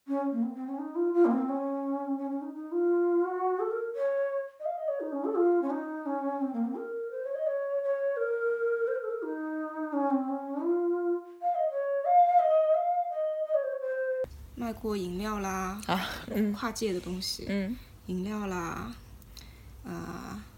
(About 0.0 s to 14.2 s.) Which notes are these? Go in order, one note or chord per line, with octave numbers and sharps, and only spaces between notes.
C#4
A#3
C4
C4
C#4
D#4
F4
F4
A#3
C4
C#4
C#4
C#4
D#4
D#4
F4
F#4
A4
A#4
C#5
D#5
F5
D#5
C#5
D#4
C#4
A4
F4
C#4
D#4
C#4
C4
A#3
C4
A#4
C5
C#5
D#5
C#5
C#5
A#4
C5
A#4
A4
A#4
D#4
C#4
C4
C#4
F4
F5
D#5
C#5
F5
D#5
F5
D#5
D#5
C#5
C5
C#5
C5